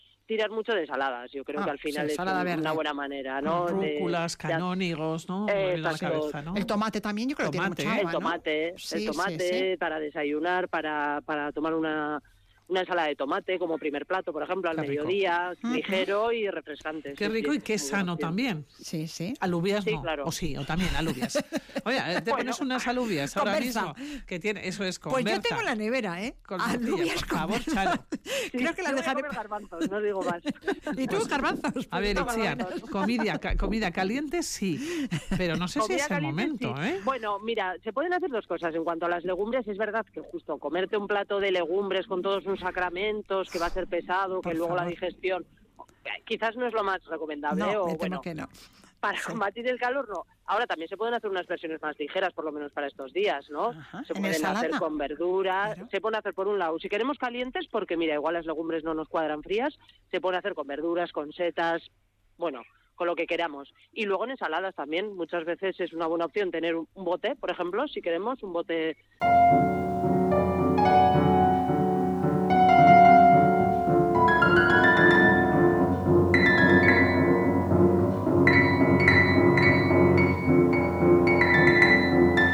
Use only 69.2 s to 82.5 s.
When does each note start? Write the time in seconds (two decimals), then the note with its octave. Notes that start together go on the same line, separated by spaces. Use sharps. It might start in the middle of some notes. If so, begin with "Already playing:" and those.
69.21 F1 F5
69.48 F2 D3 F#3
69.76 F1
70.03 F2 D3 F#3
70.31 F1 D5
70.58 F2 D3 F#3
70.78 G#5
70.85 F1 F#5
71.13 F2 D3 F#3
71.40 F2
71.68 D3 F#3
71.95 F2
72.23 D3 F#3
72.50 F2 F#5
72.69 F5
72.78 D3 F#3
72.87 F5
73.05 F2 F5
73.33 D3 F#3
73.59 D2
73.87 D3 F3
74.15 D2 B5
74.28 G#6
74.42 D3 F3 F6
74.56 F#6
74.69 D2 G#6
74.84 A6
74.97 D3 F3 A6
75.11 A6
75.24 D2
75.52 D3 F3
75.79 F#1
76.06 F#2 D3 F3
76.34 F#1 B6
76.46 A6
76.58 F#2 D3 F3 G#6
76.69 A6
76.83 C#7
76.88 F#1 B6
77.17 F#2 D3 F3
77.44 F#1
77.71 F#2 D3 F3
77.98 G#1
78.26 F#2 C#3 F3
78.47 B6
78.53 G#1 C#7
78.81 F#2 C#3 F3
79.00 C#7
79.08 G#1 B6
79.35 F#2 C#3 F3
79.57 B6
79.63 G#1 C#7
79.90 F#2 C#3 F3
80.18 F1 C#7
80.45 F2 D3 F3
80.72 F1 C#7
81.00 F2 D3 F3
81.27 F1 C#7
81.41 B6
81.54 F2 D3 F3 A6
81.67 B6
81.82 F1 B6
82.10 F2 D3 F3
82.37 A6